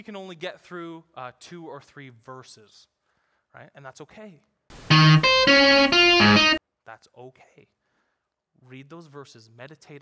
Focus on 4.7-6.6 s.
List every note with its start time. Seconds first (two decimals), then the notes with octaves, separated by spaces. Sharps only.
4.91 D#3
5.24 C5
5.47 C#4
5.92 F4
6.20 G#2
6.36 D#4